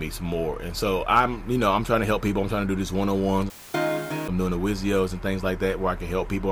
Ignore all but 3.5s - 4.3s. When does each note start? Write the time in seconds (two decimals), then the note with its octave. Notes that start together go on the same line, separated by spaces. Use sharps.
3.74 D#3 G#3 C#4 D#4 F4
4.10 D#3 G#3 C#4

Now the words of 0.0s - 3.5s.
me some more. And so I'm, you know, I'm trying to help people. I'm trying to do this one on ones.